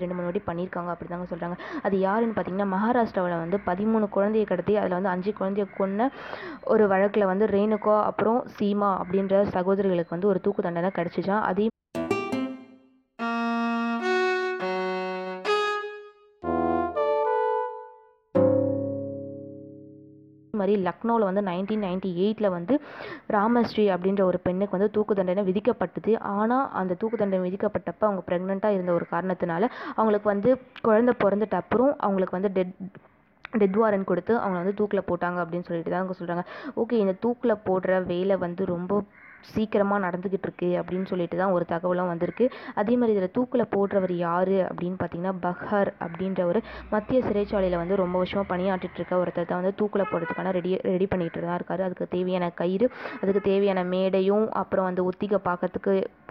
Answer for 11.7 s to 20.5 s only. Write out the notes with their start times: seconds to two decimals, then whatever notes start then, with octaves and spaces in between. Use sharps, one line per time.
11.95 E2
12.11 G4
12.32 C4
13.19 A#3
14.02 F#4
14.60 F#3
15.45 G#4
16.44 E2 F4
16.96 A4 D5
17.25 B4
18.35 G#2 C#3 F#3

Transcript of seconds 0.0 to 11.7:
ரெண்டு மூணு வாட்டி பண்ணியிருக்காங்க அப்படி தாங்க சொல்கிறாங்க அது யாருன்னு பார்த்தீங்கன்னா மகாராஷ்டிராவில் வந்து பதிமூணு குழந்தையை கடத்தி அதில் வந்து அஞ்சு குழந்தைய கொன்ன ஒரு வழக்கில் வந்து ரெயின் ரேணுகா அப்புறம் சீமா அப்படின்ற சகோதரிகளுக்கு வந்து ஒரு தூக்கு தண்டனை கிடச்சிச்சான் அதே